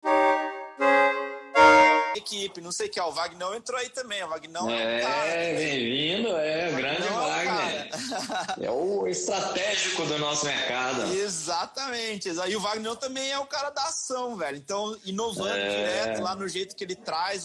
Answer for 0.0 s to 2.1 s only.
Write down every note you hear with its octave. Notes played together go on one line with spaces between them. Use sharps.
D#4 G4 C#5
C#4 G#4 C5
D#4 A#4 C#5 F5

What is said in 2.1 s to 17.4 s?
equipe, não sei o que. Ó, o Wagner entrou aí também, o Wagner é, é bem-vindo, é, o grande Wagner. É o, é o estratégico do nosso mercado. Exatamente. E o Wagner também é o cara da ação, velho. Então, inovando é. direto lá no jeito que ele traz